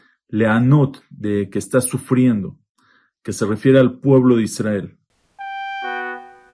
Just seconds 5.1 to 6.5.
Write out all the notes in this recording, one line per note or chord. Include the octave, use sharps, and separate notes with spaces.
G5
B3 F#4